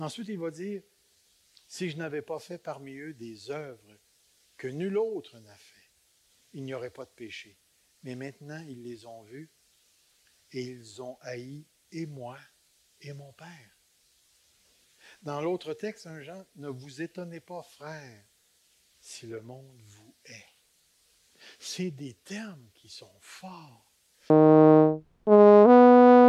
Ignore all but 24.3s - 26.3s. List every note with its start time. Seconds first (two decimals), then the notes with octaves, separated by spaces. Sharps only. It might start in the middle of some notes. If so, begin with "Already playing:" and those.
Already playing: D#3
25.28 G#3
25.66 B3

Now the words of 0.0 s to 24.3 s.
Ensuite, il va dire, si je n'avais pas fait parmi eux des œuvres que nul autre n'a fait, il n'y aurait pas de péché. Mais maintenant, ils les ont vus et ils ont haï et moi et mon Père. Dans l'autre texte, un Jean, ne vous étonnez pas, frères, si le monde vous hait. C'est des termes qui sont forts.